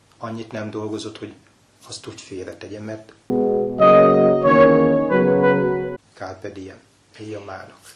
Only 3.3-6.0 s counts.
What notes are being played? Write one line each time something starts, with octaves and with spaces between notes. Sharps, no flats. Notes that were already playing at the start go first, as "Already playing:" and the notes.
Already playing: B2 G#3 B3
C#3 F#3 A#3 D#5
E2 D#3 A#3 C#4 C#5
C#3 F#3 B3 B4
B4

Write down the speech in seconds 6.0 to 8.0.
carpe diem, a mának.